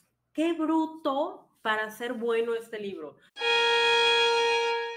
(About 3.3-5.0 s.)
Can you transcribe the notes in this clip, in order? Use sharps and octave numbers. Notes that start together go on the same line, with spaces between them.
A#4 G#5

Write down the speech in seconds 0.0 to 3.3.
qué bruto para ser bueno este libro.